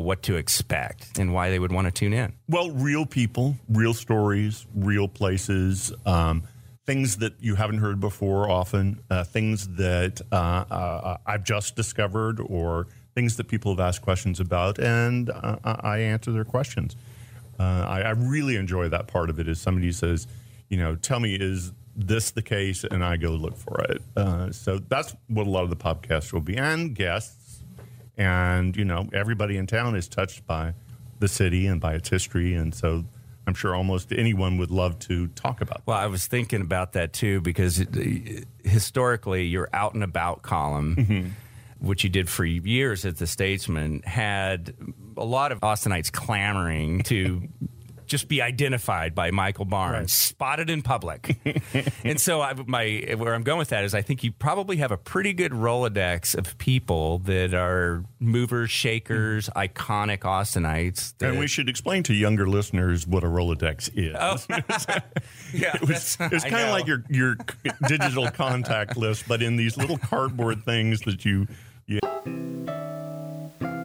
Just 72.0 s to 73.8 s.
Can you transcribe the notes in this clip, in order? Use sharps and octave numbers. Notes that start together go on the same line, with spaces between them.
G4 G#4 C5 E5
C3 E3
D#3 C#4 D5 E5
C3 E3 C#5 F5